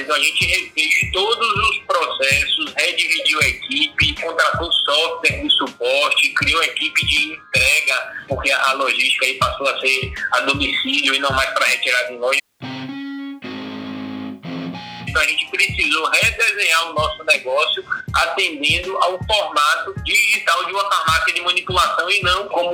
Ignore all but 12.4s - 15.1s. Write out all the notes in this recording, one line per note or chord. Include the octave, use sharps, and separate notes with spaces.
C#3 C4 G5 A#5
C#4
G#3 C4 F#4
E3 F3 G#3 B3 C4
F2 A#2 G#5